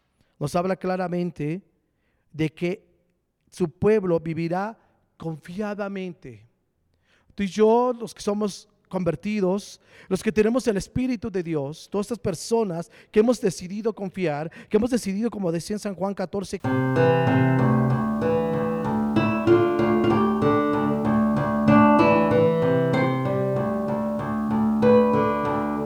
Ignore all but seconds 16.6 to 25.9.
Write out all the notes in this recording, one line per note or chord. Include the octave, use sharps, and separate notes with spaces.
C3
E3
C3
D2
D2
E3
D2
D2
D2 E4
D3 F4
D2 F4
F4
D2 G4
D3
D2
D2
D2
D2 D4
E3 E4
E3
C3
C3 C5
G3
D2
D2
D2
D2
D2 B4
D3
D2